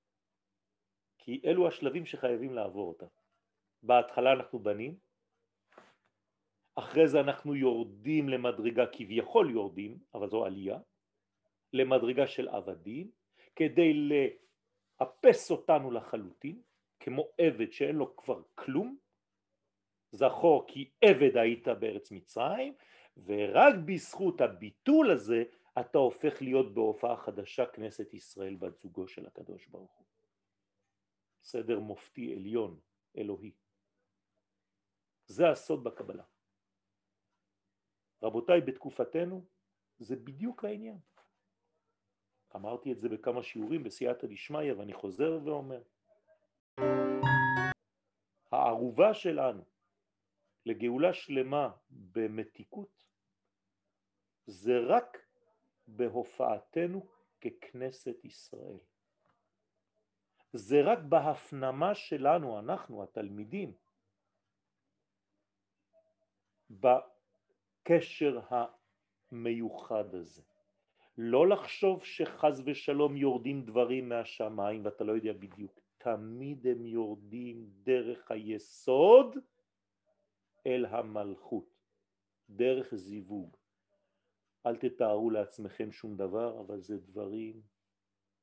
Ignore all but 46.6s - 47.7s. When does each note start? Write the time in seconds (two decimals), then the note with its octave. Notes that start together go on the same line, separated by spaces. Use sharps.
46.77 C3 D4
47.23 C3 A#5 G#6
47.56 F#4